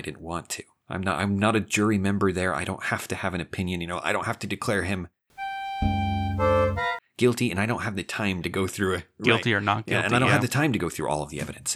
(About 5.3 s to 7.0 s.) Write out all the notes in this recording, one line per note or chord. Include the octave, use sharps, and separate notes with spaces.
G5
C#2 F#2 G#3
D4 A4 C5
B4 F5 A#5